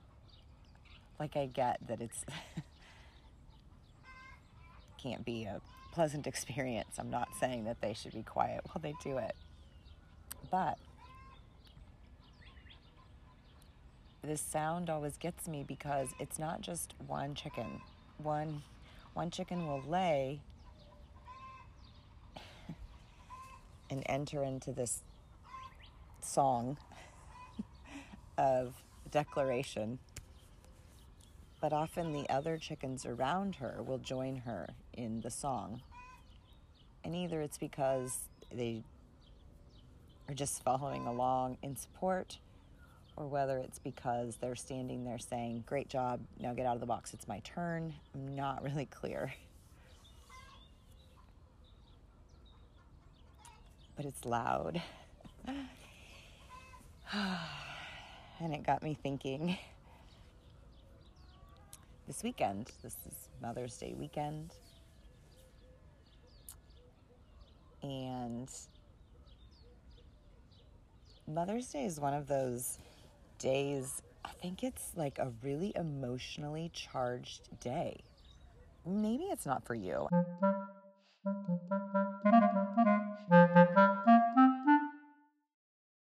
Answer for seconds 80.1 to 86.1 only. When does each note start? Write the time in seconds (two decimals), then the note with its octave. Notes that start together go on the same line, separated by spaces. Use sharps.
80.11 F3
80.42 G3
81.25 G3
81.48 F3
81.71 G3
81.94 G3
82.25 G#3
82.32 A#3
82.41 G#3
82.54 G3
82.77 A#3
82.84 G#3
83.31 F3
83.56 F3
83.76 G3
84.07 A#3
84.37 C4
84.67 D4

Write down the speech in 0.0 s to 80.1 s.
like I get that it's can't be a pleasant experience. I'm not saying that they should be quiet while they do it. But this sound always gets me because it's not just one chicken. One one chicken will lay and enter into this song of declaration but often the other chickens around her will join her in the song. And either it's because they are just following along in support, or whether it's because they're standing there saying, Great job, now get out of the box, it's my turn. I'm not really clear. But it's loud. and it got me thinking this weekend. This is Mother's Day weekend. And Mother's Day is one of those days, I think it's like a really emotionally charged day. Maybe it's not for you.